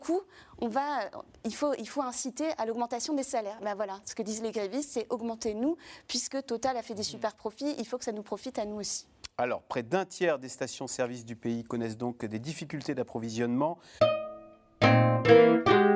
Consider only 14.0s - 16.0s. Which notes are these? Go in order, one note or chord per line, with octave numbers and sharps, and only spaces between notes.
D#5
A#2 C4 D#4
E3 A#3
G#3 F#4 G4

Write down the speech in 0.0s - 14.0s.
coup, on va, il, faut, il faut inciter à l'augmentation des salaires. Ben voilà, ce que disent les grévistes, c'est augmenter nous, puisque Total a fait des super profits, il faut que ça nous profite à nous aussi. Alors, près d'un tiers des stations-service du pays connaissent donc des difficultés d'approvisionnement,